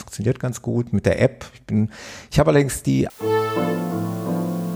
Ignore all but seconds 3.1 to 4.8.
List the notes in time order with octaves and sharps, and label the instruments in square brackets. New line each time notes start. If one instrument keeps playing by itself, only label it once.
[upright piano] A2 [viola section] A4
[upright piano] F3 B3 D4 F4
A2
F3 B3 D4 F4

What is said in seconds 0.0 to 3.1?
funktioniert ganz gut mit der App. Ich bin, ich habe allerdings die